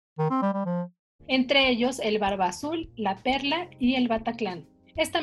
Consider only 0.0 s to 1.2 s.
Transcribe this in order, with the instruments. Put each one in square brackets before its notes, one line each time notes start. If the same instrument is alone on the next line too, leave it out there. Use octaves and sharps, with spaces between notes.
[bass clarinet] D#3
C4
G3
G3
F3